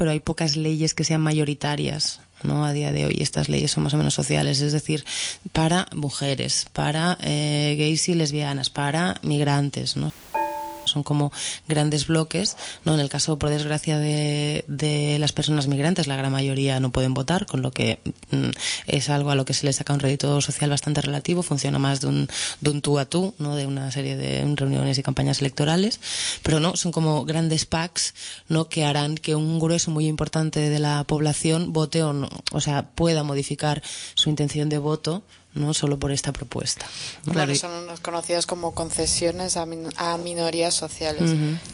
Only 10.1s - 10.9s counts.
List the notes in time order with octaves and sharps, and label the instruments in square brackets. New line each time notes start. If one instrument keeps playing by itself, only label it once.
[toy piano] E4 D5 A5